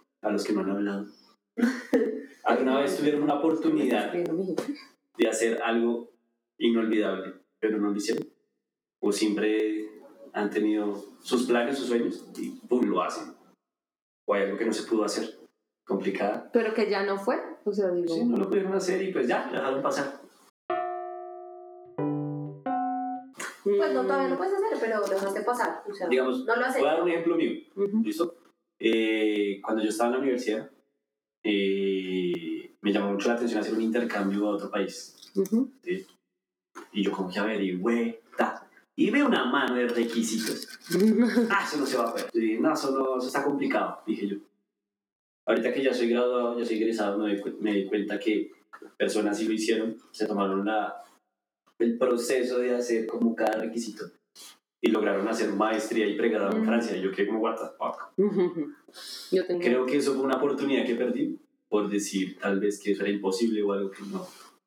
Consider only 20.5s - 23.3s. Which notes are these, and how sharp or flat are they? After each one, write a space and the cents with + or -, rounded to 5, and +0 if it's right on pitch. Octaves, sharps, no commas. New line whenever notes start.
F4 +40 E5 -25 D6 +0
D3 +0 G4 +15 B4 -10
C4 +15 F#5 +0